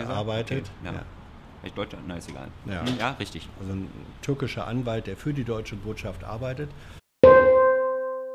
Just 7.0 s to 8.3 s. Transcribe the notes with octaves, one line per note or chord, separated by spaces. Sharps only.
C5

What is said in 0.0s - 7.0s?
arbeitet. Okay, ja. Ja. Echt Deutscher? Na, ist egal. Ja. Hm, ja richtig. Also ein türkischer Anwalt, der für die deutsche Botschaft arbeitet,